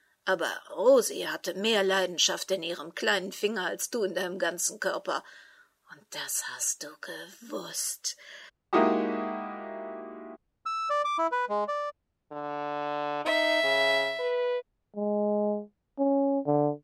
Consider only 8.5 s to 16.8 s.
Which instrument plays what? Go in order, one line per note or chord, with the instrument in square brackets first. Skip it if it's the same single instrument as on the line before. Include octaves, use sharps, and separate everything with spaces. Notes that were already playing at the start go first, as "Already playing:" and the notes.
[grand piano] G#3 A#3 D#4 E4 F#4 G4
[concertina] E6
D5
D6
E4
B4
G#3
D5
[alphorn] D3
[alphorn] D#4 [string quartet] E5
[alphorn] C#3
B4
[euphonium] G#3
C#4
D3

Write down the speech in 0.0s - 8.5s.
Aber Rosi hatte mehr Leidenschaft in ihrem kleinen Finger als du in deinem ganzen Körper. Und das hast du gewusst.